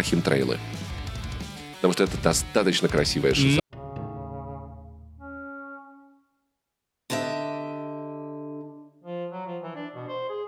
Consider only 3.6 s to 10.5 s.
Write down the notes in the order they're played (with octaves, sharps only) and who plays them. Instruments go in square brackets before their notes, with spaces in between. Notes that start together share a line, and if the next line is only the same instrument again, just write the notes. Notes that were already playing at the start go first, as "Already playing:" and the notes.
[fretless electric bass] D1 [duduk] C#3
[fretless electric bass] D#1 A2 D#3
[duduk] C#4
[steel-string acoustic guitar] D3 D4 G4 D#5 E5
[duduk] F3
F#3
F3
E3
D4
B2
C5
G#4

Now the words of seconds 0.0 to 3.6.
химтрейлы. Потому что это достаточно красивая шиза.